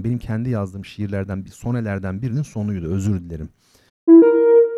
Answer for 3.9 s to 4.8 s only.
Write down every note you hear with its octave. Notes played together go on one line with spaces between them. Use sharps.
E4
A#4